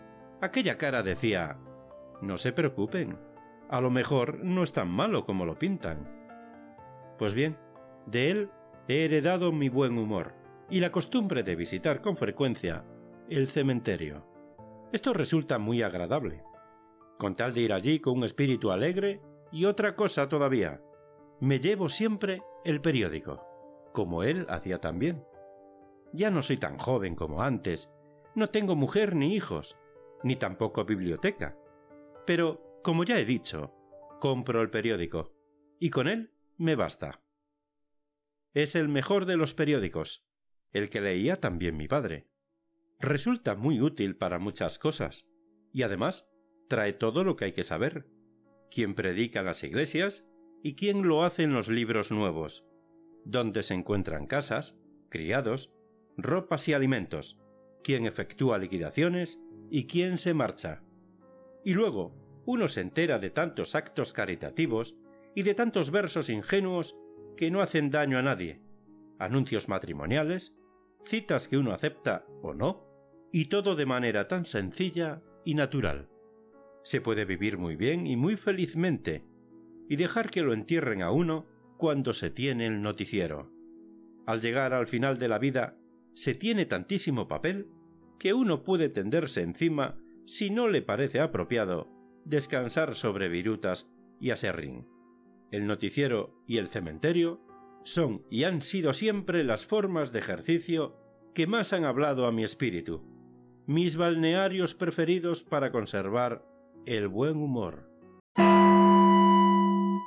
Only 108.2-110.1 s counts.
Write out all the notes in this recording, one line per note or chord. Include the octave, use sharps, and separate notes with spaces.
G3 F4 E5 B5